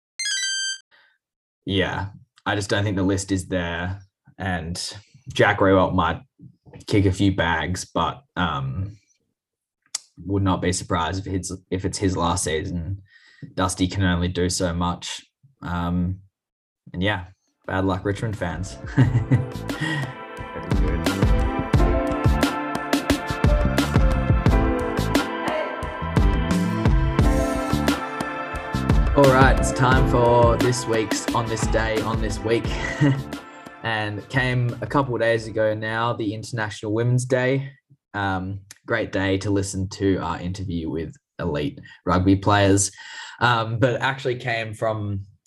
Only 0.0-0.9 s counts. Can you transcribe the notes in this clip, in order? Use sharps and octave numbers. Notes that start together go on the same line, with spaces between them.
C7
G#6
G6
B6
G6